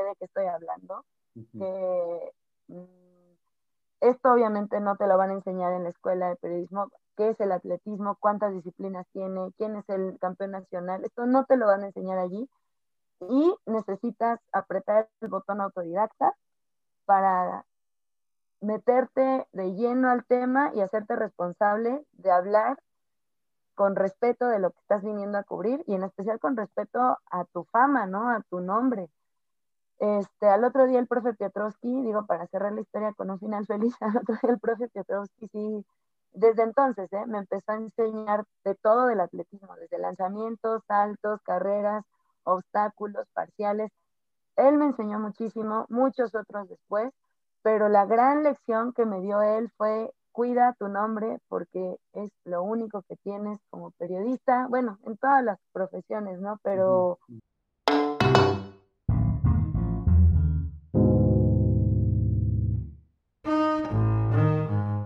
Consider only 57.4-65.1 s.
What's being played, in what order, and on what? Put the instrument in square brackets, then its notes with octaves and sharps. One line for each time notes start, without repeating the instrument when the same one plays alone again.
[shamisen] D3
[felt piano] C2 [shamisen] F#4
[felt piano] G2 [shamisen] F#4
[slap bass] D1 A#1 C#3
G1 D#2 A#2 G#3
D#3
A1 F3
E2 F3 F#3
D#2 C#3
[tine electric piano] D2 G#2 B2 E3
[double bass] D#4
A1
D#3
G#2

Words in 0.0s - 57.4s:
de qué estoy hablando, que mm, esto obviamente no te lo van a enseñar en la escuela de periodismo, qué es el atletismo, cuántas disciplinas tiene, quién es el campeón nacional, esto no te lo van a enseñar allí y necesitas apretar el botón autodidacta para meterte de lleno al tema y hacerte responsable de hablar con respeto de lo que estás viniendo a cubrir y en especial con respeto a tu fama, ¿no? A tu nombre. Este, al otro día el profe Piotrowski, digo, para cerrar la historia con un final feliz, al otro día el profe Piotrowski sí, desde entonces, ¿eh? me empezó a enseñar de todo del atletismo, desde lanzamientos, saltos, carreras, obstáculos, parciales. Él me enseñó muchísimo, muchos otros después, pero la gran lección que me dio él fue cuida tu nombre porque es lo único que tienes como periodista, bueno, en todas las profesiones, ¿no? Pero